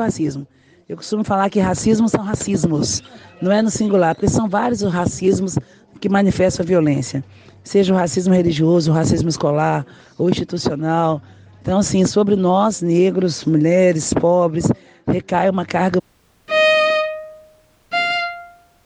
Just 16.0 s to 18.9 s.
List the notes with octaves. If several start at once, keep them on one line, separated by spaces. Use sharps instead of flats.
D#5
F5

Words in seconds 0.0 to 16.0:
racismo, eu costumo falar que racismo são racismos, não é no singular, porque são vários os racismos que manifestam a violência, seja o racismo religioso, o racismo escolar ou institucional. Então, assim, sobre nós, negros, mulheres, pobres, recai uma carga